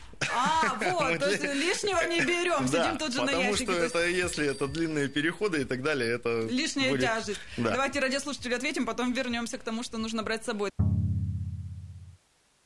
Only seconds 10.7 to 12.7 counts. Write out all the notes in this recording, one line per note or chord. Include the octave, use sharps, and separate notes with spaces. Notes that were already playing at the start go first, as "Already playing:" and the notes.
F2 G#2 C#3